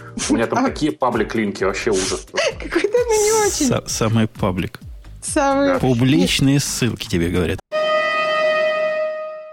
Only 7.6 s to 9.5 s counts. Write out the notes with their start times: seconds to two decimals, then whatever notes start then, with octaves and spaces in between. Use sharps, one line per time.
7.73 D#5 E5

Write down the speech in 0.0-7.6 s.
У меня там какие паблик линки вообще ужас. Какой-то ну не очень. Самый паблик. Самые... Публичные ссылки тебе говорят.